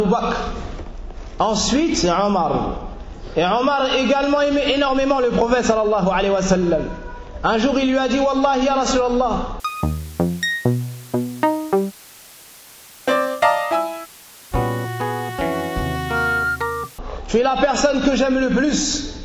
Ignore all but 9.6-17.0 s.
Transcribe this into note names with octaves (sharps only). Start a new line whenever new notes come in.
D#6
D#2
F2
A#6
B2
B2
D#4
G3
C4 D5 D6
D5 D#5 F5 A5 A#5 D6
E4 G#5 E6
A#2 G3 B3 C#4 F#4
B3 G#4
F2 E3 C#4
D#2 C3
A#3 F6
A#4 A#5 D6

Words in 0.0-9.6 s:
Bakr. Ensuite, Omar. Et Omar également aimait énormément le prophète sallallahu alayhi wa sallam. Un jour, il lui a dit Wallahi ya Rasulallah,